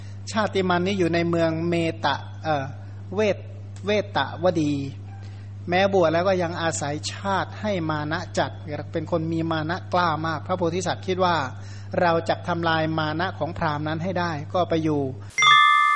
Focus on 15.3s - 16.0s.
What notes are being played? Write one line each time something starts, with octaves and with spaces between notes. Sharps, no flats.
D6 D#6 A6 C7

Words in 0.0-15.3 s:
ชาติมันนี้อยู่ในเมืองเมตะเวทเวตะวดีแม้บวชแล้วก็ยังอาศัยชาติให้มานะจัดเป็นคนมีมานะกล้ามาก พระโพธิสัตว์คิดว่าเราจะทำลายมานะของพราหมณ์นั้นให้ได้ ก็ไปอยู่